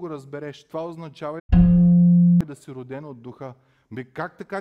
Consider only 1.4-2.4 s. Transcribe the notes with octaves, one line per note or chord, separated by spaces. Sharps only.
F3